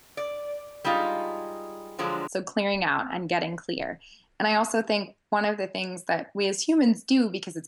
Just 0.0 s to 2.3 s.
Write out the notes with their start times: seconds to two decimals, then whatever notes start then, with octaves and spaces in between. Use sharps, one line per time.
0.17 D5
0.84 G3 G#3 D#4 F4
1.99 D3 F3 F#3 G#3